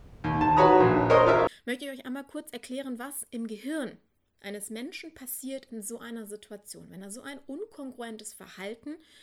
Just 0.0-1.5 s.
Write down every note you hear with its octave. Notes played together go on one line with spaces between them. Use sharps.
D#2
A5
F#4 B4 C#5 A#5 B5 D#6
A#1
A#4 C5 C#5 D#5
F4 A#4 E5